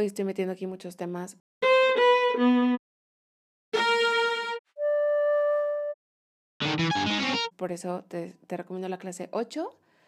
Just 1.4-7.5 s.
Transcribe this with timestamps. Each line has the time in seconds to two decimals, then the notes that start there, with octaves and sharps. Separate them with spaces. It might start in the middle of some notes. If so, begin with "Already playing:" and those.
1.63 C5
1.98 B4
2.38 B3
3.75 A#4
4.78 D5
6.62 D3 D#3
6.79 E3
6.91 G2 G#5
7.06 G#3 D#4
7.19 C4 C#4
7.33 A#4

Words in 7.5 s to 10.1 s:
por eso te, te recomiendo la clase 8,